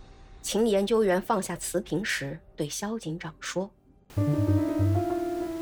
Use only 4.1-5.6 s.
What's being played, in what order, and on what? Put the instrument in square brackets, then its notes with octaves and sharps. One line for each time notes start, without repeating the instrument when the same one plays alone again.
[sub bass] G#2 [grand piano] D4
[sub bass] D3
[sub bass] G#2 [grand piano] D#4
[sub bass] G2 [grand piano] D#4
[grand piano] E4
D#4
[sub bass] G2 [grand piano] E4
[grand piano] F4
F4
E4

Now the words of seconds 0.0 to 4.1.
秦研究员放下瓷瓶时，对肖警长说